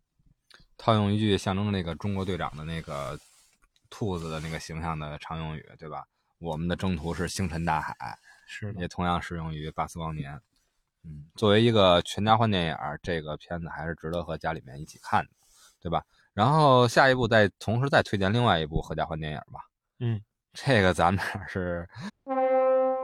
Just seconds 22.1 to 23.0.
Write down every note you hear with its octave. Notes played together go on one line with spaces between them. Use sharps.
C4